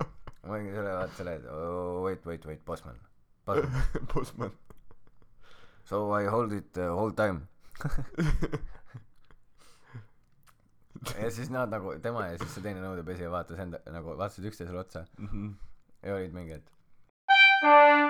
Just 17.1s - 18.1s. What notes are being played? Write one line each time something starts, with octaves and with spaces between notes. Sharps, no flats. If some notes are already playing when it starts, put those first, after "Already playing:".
G5
D4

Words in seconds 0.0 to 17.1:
ma olin selle vaata selle wait wait wait bossman bossman so I hold it the whole time. Ja siis nad nagu tema ja siis see teine nõudepesija vaatas enda nagu vaatasid üksteisele otsa. Mhm. Ja olid mingi et